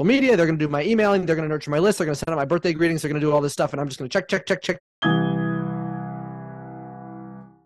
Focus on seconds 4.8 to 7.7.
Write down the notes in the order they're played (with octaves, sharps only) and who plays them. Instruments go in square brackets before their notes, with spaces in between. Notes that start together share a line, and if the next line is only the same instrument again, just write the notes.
[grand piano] C2 E3 D#6 G#6 G7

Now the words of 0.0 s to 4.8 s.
media, they're going to do my emailing, they're going to nurture my list, they're going to send out my birthday greetings, they're going to do all this stuff, and I'm just going to check, check, check, check,